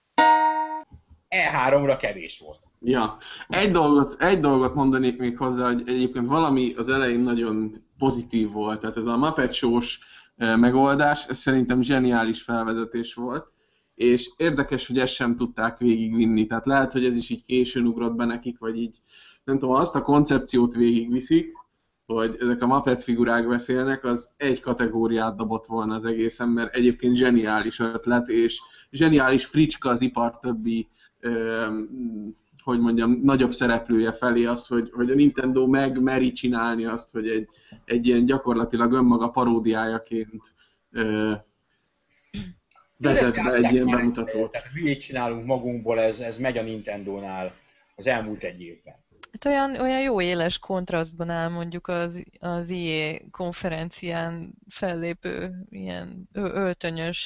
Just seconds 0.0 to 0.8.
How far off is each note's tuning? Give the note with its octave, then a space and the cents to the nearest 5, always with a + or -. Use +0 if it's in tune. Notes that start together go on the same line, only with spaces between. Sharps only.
D#4 +10 F#5 -45 A#5 +0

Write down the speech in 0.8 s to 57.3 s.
E3-ra kevés volt. Ja. Egy dolgot, egy dolgot mondanék még hozzá, hogy egyébként valami az elején nagyon pozitív volt. Tehát ez a Muppet eh, megoldás, ez szerintem zseniális felvezetés volt. És érdekes, hogy ezt sem tudták végigvinni. Tehát lehet, hogy ez is így későn ugrott be nekik, vagy így, nem tudom, azt a koncepciót végigviszik, hogy ezek a Muppet figurák beszélnek, az egy kategóriát dobott volna az egészen, mert egyébként zseniális ötlet, és zseniális fricska az ipar többi öm, hogy mondjam, nagyobb szereplője felé az, hogy, hogy a Nintendo megmeri csinálni azt, hogy egy, egy ilyen gyakorlatilag önmaga paródiájaként ö, vezet be egy ilyen bemutatót. Tehát hülyét csinálunk magunkból, ez, ez megy a Nintendo-nál az elmúlt egy évben. Hát olyan, olyan jó éles kontrasztban áll mondjuk az, az IE konferencián fellépő ilyen öltönyös,